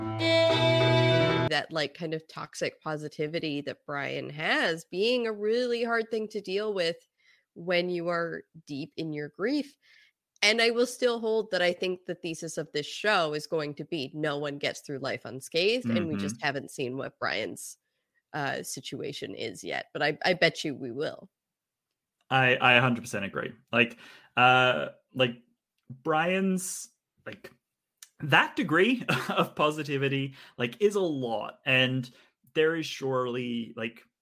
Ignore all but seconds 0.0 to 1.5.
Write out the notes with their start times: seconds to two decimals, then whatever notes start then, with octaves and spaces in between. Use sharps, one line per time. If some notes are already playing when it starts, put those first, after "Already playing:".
Already playing: A2
0.20 E4
0.49 B2 E4
0.80 B2
1.10 E3
1.20 D3
1.30 B2